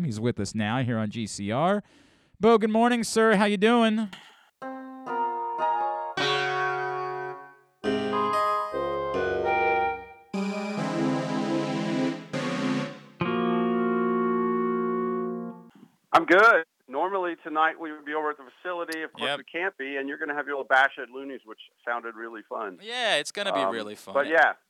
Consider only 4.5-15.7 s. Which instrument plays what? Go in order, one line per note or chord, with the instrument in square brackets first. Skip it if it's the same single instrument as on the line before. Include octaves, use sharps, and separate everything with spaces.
[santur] C4
B3 F4 A#4
F4 D#5 G#5 A#5
C#5
[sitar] C#3 F#4
[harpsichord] G#2 C3 [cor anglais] G4
[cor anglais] G#4 [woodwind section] B5 C6
[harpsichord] D#5
[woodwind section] C#2 [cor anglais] C5
[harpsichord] F#2 [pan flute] B4
[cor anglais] A#4 [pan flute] G5
[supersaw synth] G3 G#3 D7 D#7
D3 E3 G#3 C4 E4
D3 F3 G#3 B3 C4 C#5
[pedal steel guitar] F3 A#3 [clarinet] F#4